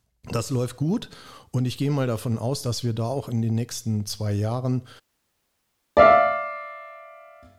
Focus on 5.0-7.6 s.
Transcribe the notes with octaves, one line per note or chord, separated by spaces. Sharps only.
D5 E5 F5